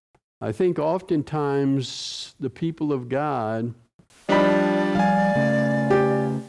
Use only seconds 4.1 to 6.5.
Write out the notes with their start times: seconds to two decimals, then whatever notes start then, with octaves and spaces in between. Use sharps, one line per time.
4.29 F3 G3 D4 D#4 D5 B5
4.95 F3 G3 F5 G#5
5.35 C#3 A3 C#4
5.90 G4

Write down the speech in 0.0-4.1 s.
I think oftentimes the people of God